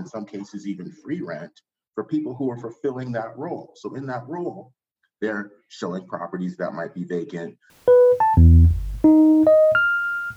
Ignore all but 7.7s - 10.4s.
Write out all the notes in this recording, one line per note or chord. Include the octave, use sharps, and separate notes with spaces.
B4
A5
E2
G1
D#4
D#5
F6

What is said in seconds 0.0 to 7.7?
in some cases, even free rent for people who are fulfilling that role. So, in that role, they're showing properties that might be vacant.